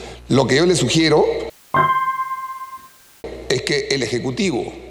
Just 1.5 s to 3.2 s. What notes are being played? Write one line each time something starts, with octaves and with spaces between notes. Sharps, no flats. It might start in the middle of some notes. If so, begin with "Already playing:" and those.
C6 G6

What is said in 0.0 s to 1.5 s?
Lo que yo le sugiero